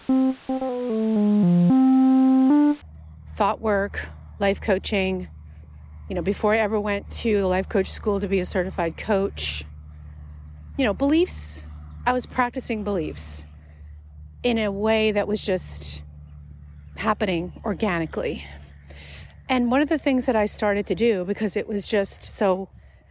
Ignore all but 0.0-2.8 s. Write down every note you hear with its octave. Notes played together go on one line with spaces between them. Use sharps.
C4
C4
C4
B3
A3
G#3
F3
C4
D4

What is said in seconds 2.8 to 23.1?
thought work, life coaching, you know, before I ever went to the life coach school to be a certified coach, you know, beliefs, I was practicing beliefs in a way that was just happening organically. And one of the things that I started to do, because it was just so